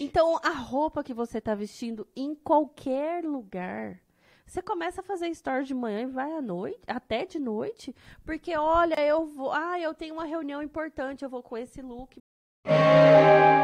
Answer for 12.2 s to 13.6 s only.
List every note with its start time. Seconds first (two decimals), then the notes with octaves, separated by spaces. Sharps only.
12.68 D#3 C4 C#4 C#5 D#5
13.14 G4 G#5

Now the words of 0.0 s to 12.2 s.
Então, a roupa que você está vestindo em qualquer lugar, você começa a fazer stories de manhã e vai à noite, até de noite, porque olha, eu vou, ah, eu tenho uma reunião importante, eu vou com esse look